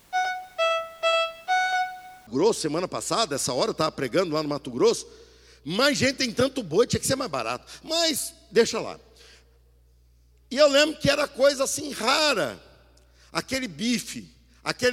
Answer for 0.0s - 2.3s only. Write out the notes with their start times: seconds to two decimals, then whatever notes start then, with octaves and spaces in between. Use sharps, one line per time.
0.13 F#5
0.59 E5
1.03 E5
1.48 F#5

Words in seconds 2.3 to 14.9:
Grosso semana passada, essa hora eu estava pregando lá no Mato Grosso. Mais gente tem tanto boi, tinha que ser mais barato. Mas, deixa lá. E eu lembro que era coisa assim rara. Aquele bife, aquele